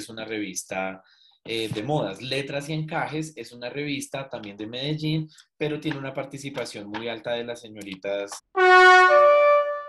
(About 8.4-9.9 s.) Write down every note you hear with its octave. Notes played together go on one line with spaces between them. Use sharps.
F#4
D5